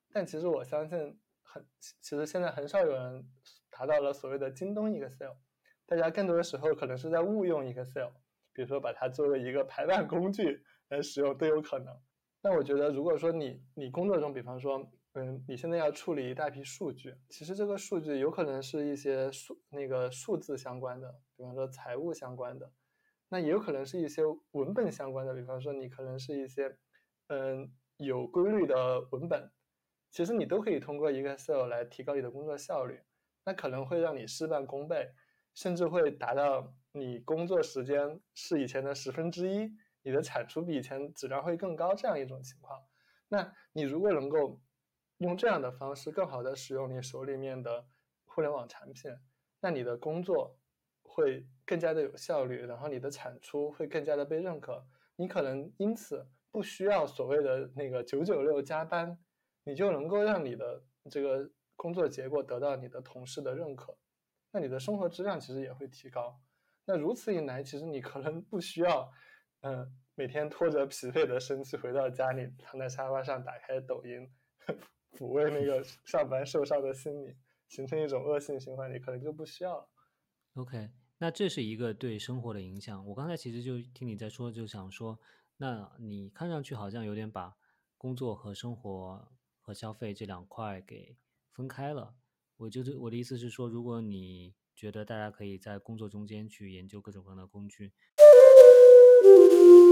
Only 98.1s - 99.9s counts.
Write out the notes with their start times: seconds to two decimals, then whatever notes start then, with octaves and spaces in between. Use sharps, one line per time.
98.19 D5
98.33 B4
98.40 C5
98.56 C5
98.61 B4
99.23 G4
99.37 F4
99.50 F4